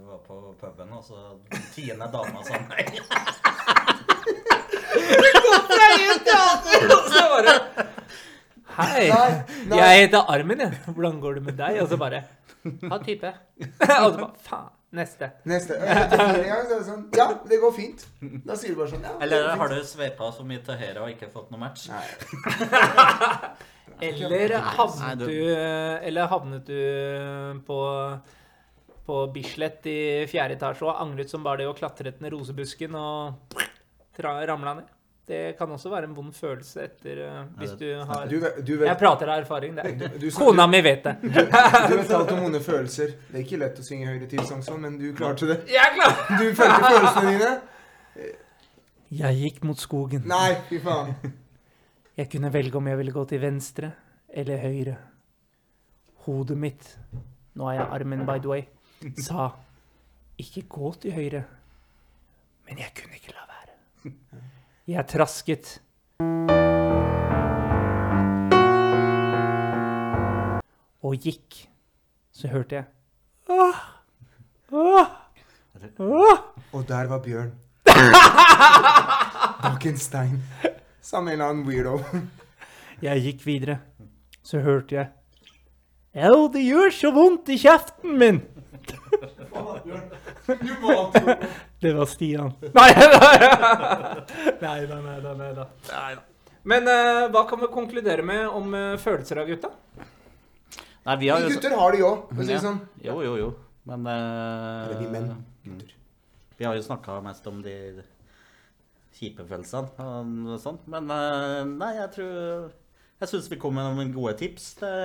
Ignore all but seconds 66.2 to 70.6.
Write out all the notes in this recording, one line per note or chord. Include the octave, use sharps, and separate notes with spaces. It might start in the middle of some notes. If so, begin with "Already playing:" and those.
Already playing: E3
E2 D5
E1
D2
G1
G2
A#2 F#4
A#2
A#2
A#2
G1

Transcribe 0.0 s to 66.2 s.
var på puben, og så tiende dama sa nei? Hei, Nei, nei. jeg heter Armin, jeg. Hvordan går det med deg? Og så bare Ha type. Og så bare Faen. Neste. Neste. Ganger så sånn Ja, det går fint. Da sier du bare sånn Ja, Eller har du sveipa så mye til høyre og ikke fått noe match? Nei. Eller havnet du- Eller havnet du på på Bislett i fjerde etasje og angret som bare det og klatret ned rosebusken og ramla ned. Det kan også være en vond følelse etter eh, Hvis du har Du, vet- Jeg prater av erfaring. Det er. du, Kona mi vet det. Du vet alt om vonde følelser. Det er ikke lett å synge høyre til sånn, men du klarte det. Jeg klar! Du følte følelsene dine. Jeg gikk mot skogen. Nei, fy faen. Jeg kunne velge om jeg ville gå til venstre eller høyre. Hodet mitt, nå er jeg armen by the way, sa ikke gå til høyre. Men jeg kunne ikke. Jeg trasket